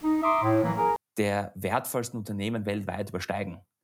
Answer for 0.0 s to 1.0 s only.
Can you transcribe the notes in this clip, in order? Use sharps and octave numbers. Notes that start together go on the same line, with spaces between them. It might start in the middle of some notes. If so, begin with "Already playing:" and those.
D#4
E5 A#5 C6 D6 D#6
A2
E3 F#3 A#3
G#4 A#4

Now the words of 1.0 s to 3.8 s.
der wertvollsten Unternehmen weltweit übersteigen.